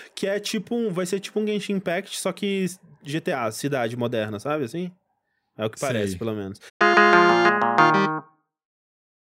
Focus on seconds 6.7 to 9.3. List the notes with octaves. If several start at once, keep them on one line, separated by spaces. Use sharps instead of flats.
G#3 F4
G#3
F3
A#2
G#3
A#2
D#3 F4
G3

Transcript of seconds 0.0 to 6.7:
Que é tipo um. Vai ser tipo um Genshin Impact, só que GTA, cidade moderna, sabe assim? É o que Sei. parece, pelo menos.